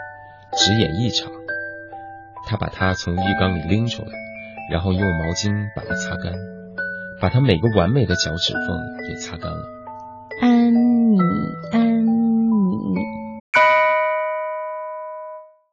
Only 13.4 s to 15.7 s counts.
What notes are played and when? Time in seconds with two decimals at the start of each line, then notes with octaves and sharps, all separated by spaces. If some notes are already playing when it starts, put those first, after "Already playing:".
13.54 D#5 B5 F#6 C#7 D7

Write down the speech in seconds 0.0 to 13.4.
只演一场。他把它从浴缸里拎出来，然后用毛巾把它擦干，把它每个完美的脚趾缝也擦干了。安妮，安妮。